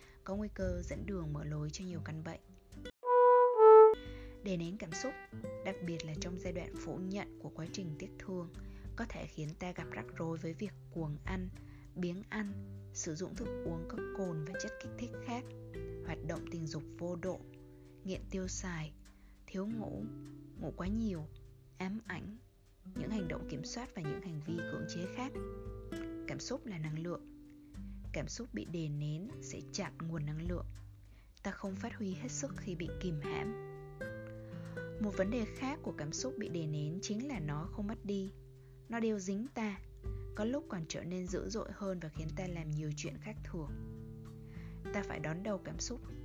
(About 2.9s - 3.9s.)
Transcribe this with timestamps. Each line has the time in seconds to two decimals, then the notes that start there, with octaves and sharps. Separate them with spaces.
3.06 B4
3.56 A4